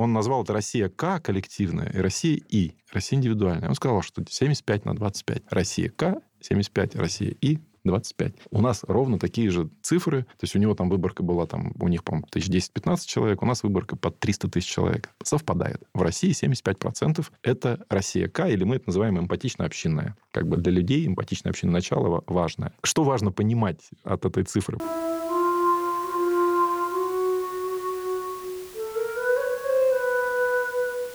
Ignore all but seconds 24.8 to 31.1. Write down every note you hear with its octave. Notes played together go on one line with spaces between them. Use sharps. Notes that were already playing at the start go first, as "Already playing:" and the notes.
Already playing: E4
F4
F#4
F4
F#4
A4
A#4
B4
C#5
C5
B4